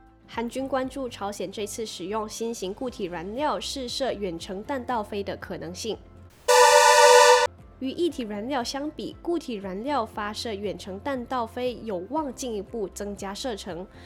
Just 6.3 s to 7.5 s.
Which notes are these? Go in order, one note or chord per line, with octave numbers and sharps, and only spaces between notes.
B4 D5 A5 A#5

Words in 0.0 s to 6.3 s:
韩军关注朝鲜这次使用新型固体燃料试射远程弹道飞的可能性。